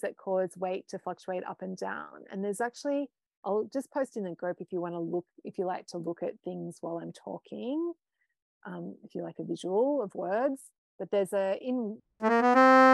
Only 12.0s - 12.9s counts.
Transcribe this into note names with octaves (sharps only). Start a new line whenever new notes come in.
A3
A#3
B3
C4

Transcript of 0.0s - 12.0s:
that cause weight to fluctuate up and down and there's actually i'll just post in the group if you want to look if you like to look at things while i'm talking um, if you like a visual of words but there's a in